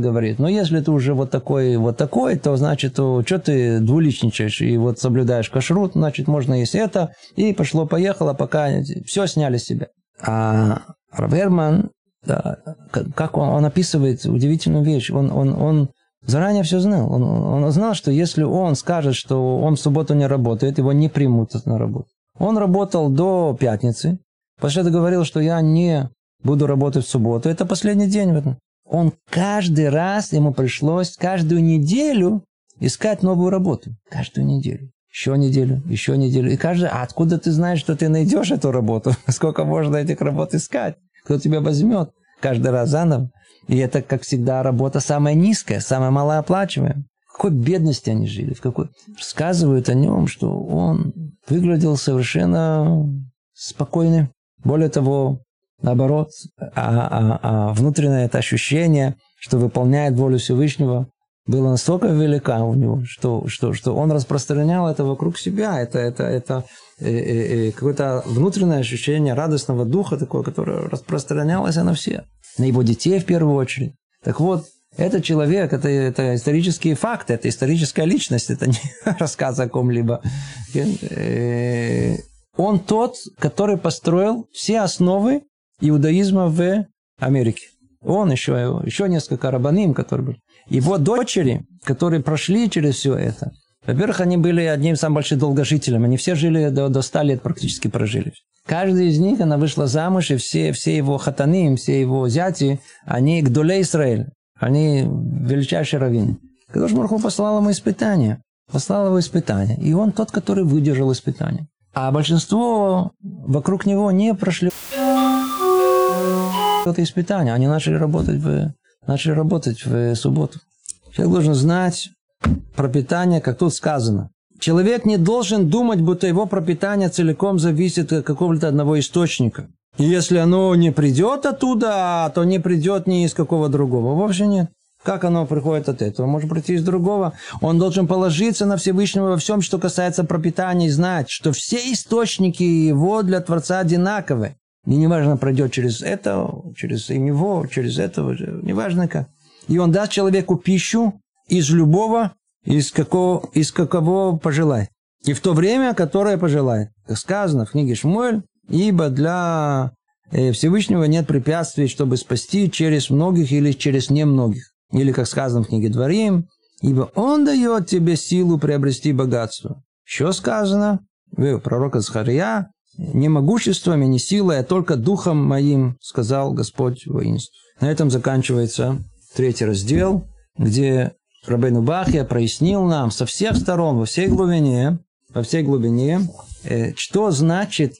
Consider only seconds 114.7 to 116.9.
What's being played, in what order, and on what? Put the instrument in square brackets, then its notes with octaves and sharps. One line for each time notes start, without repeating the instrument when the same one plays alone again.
[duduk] C4 [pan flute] C#5
[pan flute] D6
[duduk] F#4
[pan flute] C5
[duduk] F#3
[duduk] G#4 [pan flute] B5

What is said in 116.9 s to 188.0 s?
это испытание. Они начали работать в, начали работать в субботу. Человек должен знать пропитание, как тут сказано. Человек не должен думать, будто его пропитание целиком зависит от какого-то одного источника. И если оно не придет оттуда, то не придет ни из какого другого. Вовсе нет. Как оно приходит от этого? Может прийти из другого. Он должен положиться на Всевышнего во всем, что касается пропитания, и знать, что все источники его для Творца одинаковы. И неважно, пройдет через это, через него, через этого, неважно как. И он даст человеку пищу из любого, из какого, из какого пожелает. И в то время, которое пожелает. Как сказано в книге Шмуэль, ибо для э, Всевышнего нет препятствий, чтобы спасти через многих или через немногих. Или, как сказано в книге Дворим, ибо Он дает тебе силу приобрести богатство. Еще сказано в пророка Захария, не могуществом и не силой, а только духом моим, сказал Господь воинств. На этом заканчивается третий раздел, где Рабейну Бахья прояснил нам со всех сторон, во всей глубине, во всей глубине, э, что значит